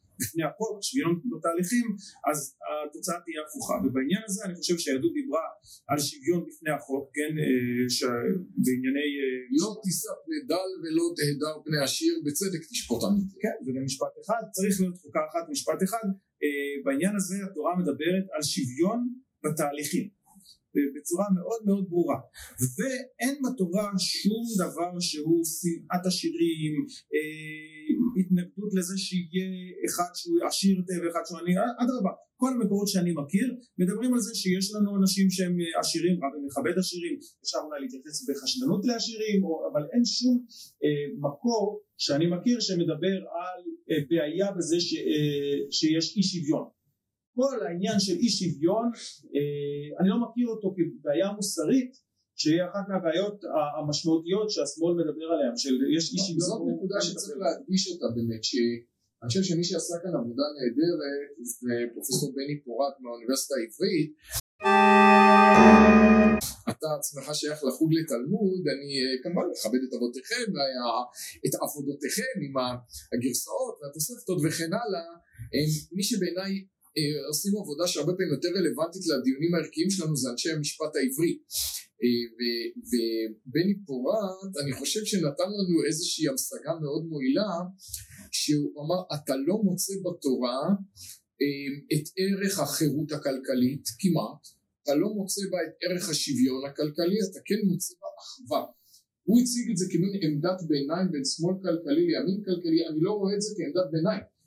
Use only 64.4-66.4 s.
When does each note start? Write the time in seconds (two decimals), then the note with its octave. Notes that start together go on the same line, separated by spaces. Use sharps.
64.64 G#3 G4 D#5 A5
65.55 D2